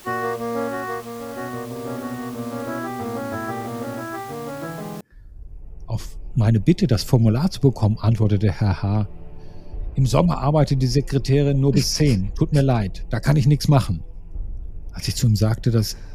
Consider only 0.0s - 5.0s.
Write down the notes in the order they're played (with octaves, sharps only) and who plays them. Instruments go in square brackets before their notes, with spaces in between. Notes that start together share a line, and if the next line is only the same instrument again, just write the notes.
[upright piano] A#2 [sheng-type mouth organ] F#4
[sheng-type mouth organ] A#3
A#3
C#4
F#4
A#3
A#3
C#4
[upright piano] B2 [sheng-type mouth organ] F#4
[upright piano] A#2 [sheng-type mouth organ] A#3
[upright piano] C3 [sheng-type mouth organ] A#3
[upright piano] B2 [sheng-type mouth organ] C#4
[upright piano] B2 [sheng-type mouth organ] F#4
[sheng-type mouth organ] A#3
[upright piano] A#2 [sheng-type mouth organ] A#3
[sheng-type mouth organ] C#4
[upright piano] B2 [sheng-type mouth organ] E4
[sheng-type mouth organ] G4
[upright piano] A2 [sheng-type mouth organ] A#3
[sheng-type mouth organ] C#4
[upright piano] A2 [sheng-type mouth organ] E4
[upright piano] A#2 [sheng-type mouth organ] G4
[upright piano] B2 [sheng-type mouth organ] A#3
[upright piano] B2 [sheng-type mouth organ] C#4
[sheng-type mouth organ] E4
G4
[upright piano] D3 [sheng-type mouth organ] A#3
[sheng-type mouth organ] C#4
[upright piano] E3 [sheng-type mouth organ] E4
[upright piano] G#3 [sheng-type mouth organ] G4